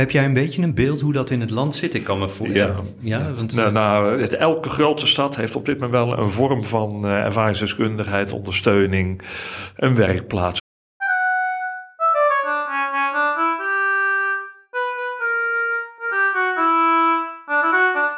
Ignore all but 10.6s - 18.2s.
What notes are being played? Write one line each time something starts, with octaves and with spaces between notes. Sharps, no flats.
G5
F#5
E5
D5
C#5
D4
C#4
C#4
D4
E4
G4
B4
B4
A#4
A#4
G4
F#4
E4
D4
E4
F#4
D4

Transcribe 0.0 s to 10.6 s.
Heb jij een beetje een beeld hoe dat in het land zit? Ik kan me voorstellen. Ja, ja, want, nou, nou, het, elke grote stad heeft op dit moment wel een vorm van uh, ervaringsdeskundigheid, ondersteuning, een werkplaats.